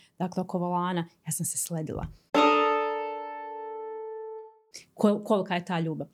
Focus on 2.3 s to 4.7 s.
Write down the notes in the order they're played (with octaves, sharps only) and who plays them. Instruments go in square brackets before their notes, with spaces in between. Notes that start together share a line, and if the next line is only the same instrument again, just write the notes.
[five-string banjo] D4 [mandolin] A4 A#4 D#6